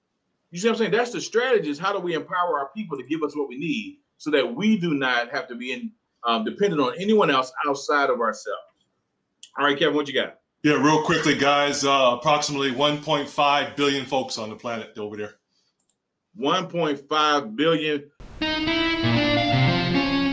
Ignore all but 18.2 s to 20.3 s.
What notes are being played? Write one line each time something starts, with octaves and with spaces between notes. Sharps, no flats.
D#4
E4
A#2
D4
F5
C3
F3
C#4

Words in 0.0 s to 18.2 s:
You see what I'm saying? That's the strategy. Is how do we empower our people to give us what we need so that we do not have to be in, um, dependent on anyone else outside of ourselves. All right, Kevin, what you got? Yeah, real quickly, guys. Uh, approximately 1.5 billion folks on the planet over there. 1.5 billion.